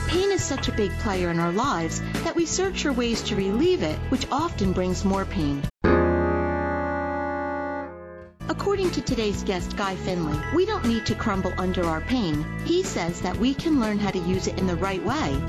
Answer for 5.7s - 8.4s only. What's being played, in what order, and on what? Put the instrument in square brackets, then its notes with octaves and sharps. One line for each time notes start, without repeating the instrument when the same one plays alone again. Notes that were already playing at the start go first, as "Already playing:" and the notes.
[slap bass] E2 [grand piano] F3 G#3 D#6 [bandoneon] C#4 D4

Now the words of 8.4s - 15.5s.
According to today's guest, Guy Finley, we don't need to crumble under our pain. He says that we can learn how to use it in the right way